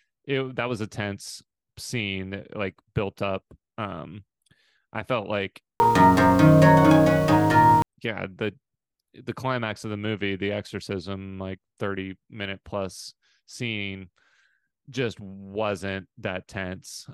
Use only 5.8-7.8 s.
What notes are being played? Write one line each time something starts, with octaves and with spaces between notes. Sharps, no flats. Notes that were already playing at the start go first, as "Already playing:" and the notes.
Already playing: A#2 G#4 A#4
F#2
F#2 C5
D#3
F#3 C#5
F#5
D#3
G#5
C#4 F#5
G#2 G#4
A#2 A#4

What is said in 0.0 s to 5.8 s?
it that was a tense scene that like built up. Um, I felt like